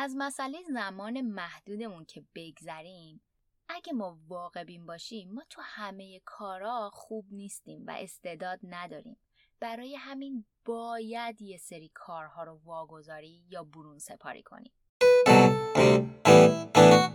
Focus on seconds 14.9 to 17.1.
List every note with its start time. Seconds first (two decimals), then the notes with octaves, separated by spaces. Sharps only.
15.01 B4
15.26 C2 B2 F#3 A4
15.75 D2 C3 G3
16.26 A2 E3 G3 B3 E4
16.75 A2 E3 B3 D4 E4
16.92 F#4